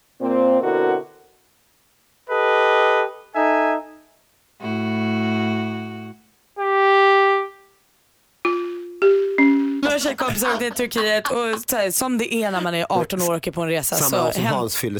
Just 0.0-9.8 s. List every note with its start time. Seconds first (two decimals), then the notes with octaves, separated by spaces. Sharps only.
0.20 A#2 C4
0.61 B2 D3 C4 E4 F#4 A#4
2.29 G4 A4 B4 D#5
3.35 D#4 A4 E5 G#5
4.60 A2 F#4
6.59 G4
8.45 F4
9.02 G4
9.38 C#4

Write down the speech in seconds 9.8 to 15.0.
några tjejkompisar åkte till Turkiet och så här, som det är när man är 18 år och åker på en resa Samma år så som hän- Hans fyllde